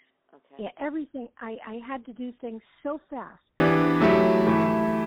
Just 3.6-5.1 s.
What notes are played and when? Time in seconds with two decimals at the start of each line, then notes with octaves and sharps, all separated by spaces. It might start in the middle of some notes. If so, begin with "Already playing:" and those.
Already playing: E3 B3 D4 G4
4.00 F#3 A3 E4 G4
4.47 E3 A3 E4 G4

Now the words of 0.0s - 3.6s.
Okay. Yeah, everything. I, I had to do things so fast.